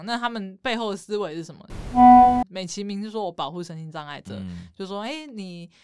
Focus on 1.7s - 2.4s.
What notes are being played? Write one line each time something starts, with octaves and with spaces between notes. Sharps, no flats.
B3